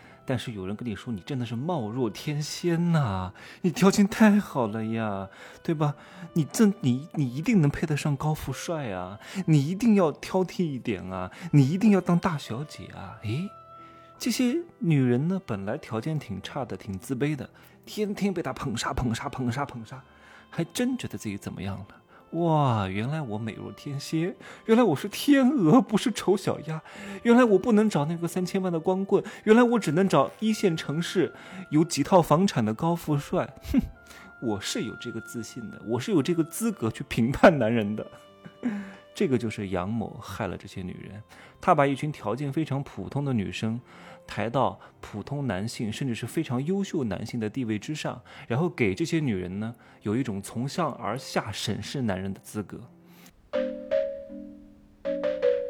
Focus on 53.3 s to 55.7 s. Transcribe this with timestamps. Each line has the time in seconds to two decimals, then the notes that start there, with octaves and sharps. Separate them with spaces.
53.53 G#3 B3 D4 C5 D5
53.91 C#5 D#5
54.29 G#3 B3 D4
55.05 F#3 B3 D4 C#5 D#5
55.24 C5 D5
55.42 B4 C#5